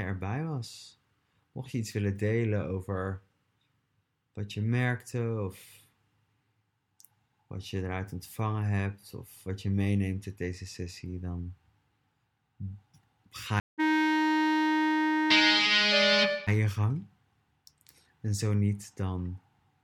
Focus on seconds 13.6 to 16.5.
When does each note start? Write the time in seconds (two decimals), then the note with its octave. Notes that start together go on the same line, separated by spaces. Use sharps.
13.79 D#4
15.31 G#3
15.92 D5